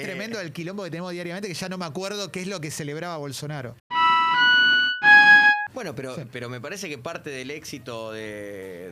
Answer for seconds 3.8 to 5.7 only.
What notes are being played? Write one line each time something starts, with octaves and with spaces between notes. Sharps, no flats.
B5 E6
F#6
G#5 G#6